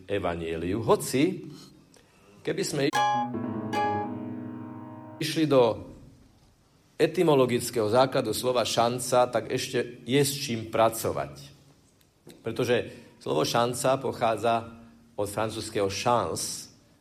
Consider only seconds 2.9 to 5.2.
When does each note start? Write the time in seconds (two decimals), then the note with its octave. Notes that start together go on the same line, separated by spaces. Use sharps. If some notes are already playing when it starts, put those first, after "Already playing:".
2.93 C3 D5 G#5 C6
3.13 B2
3.34 A2
3.43 G#2
3.54 A2
3.63 B2
3.73 A2 G#4 D5 G#5
3.84 G#2
3.94 A2
4.03 B2
4.14 B2